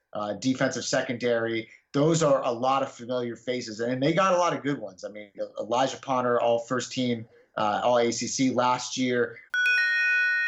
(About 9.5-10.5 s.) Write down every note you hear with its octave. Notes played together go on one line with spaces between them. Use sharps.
F#6
D#7
A#6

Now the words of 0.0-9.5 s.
uh, defensive secondary, those are a lot of familiar faces. And they got a lot of good ones. I mean, Elijah Ponter, all first team, uh, all ACC last year.